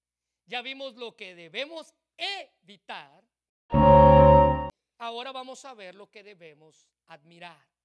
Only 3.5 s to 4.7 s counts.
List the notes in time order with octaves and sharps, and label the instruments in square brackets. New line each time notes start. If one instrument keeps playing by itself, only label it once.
[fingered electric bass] D2 [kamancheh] C4 A#5 [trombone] C#5